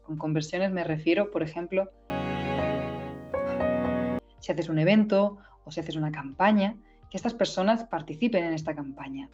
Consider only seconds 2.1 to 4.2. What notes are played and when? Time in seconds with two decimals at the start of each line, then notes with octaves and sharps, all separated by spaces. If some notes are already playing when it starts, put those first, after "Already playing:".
Already playing: E2 C#3 F#3 C#4 G#4 D#5
2.58 D#5
3.34 E2 B2 F#3 C#4 C#5
3.60 D#5
3.85 D#5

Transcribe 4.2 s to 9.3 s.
si haces un evento o si haces una campaña, que estas personas participen en esta campaña.